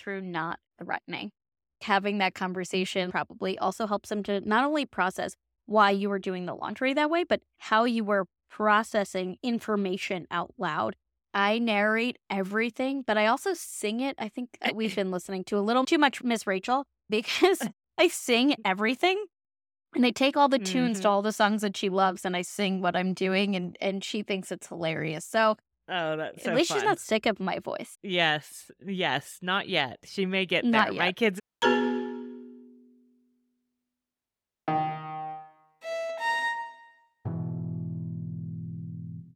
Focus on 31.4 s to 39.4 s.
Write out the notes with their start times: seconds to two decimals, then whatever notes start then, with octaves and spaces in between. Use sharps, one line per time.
31.62 B3 F#4 G#4 B4 A#5
34.68 D#3
35.83 E5
36.19 A#5
37.25 G#2 B2 E3